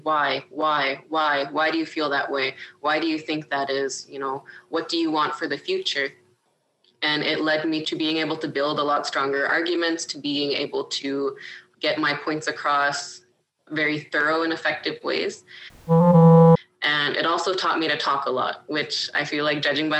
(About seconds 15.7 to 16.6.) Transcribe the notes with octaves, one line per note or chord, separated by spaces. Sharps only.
E3
F3
E3